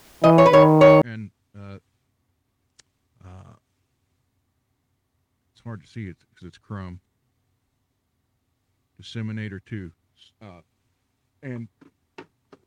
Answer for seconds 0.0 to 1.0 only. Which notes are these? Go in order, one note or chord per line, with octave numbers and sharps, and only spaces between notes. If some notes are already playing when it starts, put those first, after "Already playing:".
E3 D#5
C#5
B4
D#3 C#5
C#5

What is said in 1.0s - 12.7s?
and uh uh it's hard to see it because it's chrome Decimator 2 uh and